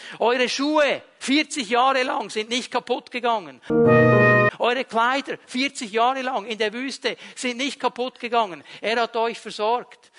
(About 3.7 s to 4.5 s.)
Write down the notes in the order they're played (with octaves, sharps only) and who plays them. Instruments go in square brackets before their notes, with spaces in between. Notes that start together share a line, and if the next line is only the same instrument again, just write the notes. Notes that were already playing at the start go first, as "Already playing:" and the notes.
Already playing: [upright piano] D#3 A#3
[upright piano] B2 [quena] D#5
[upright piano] G#3